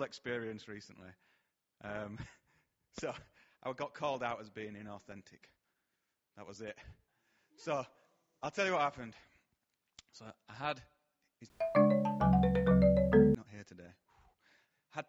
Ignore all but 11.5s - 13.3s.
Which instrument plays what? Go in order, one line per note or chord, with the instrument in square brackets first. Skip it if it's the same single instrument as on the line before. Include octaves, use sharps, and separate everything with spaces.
[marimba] E5
C#3 G#3 D4 D5
C#5
A5
D2 C#3 F#3 G#5
F#5
B4
B4
D2 C#3 F#3 B4
D5
C#5
D3 G#3 B3 A4